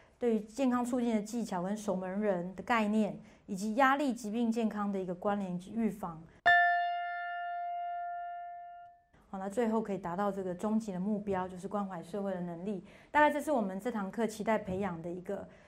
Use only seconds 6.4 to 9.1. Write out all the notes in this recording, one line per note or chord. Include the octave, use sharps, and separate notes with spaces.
F5 A6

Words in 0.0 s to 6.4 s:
对于健康促进的技巧跟守门人的概念，以及压力疾病健康的一个关联及预防，